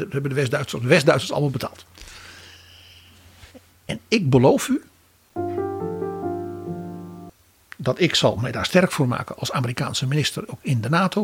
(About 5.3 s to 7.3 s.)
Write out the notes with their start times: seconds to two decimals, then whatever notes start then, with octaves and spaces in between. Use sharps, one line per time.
5.36 G2 F4
5.58 G4
5.80 F3 A4
6.02 G4
6.23 G2 F4
6.66 F3